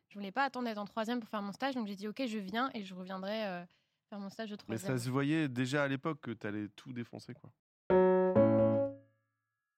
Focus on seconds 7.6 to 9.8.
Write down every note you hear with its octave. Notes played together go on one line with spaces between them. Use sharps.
F#3
A2 C#4
C#4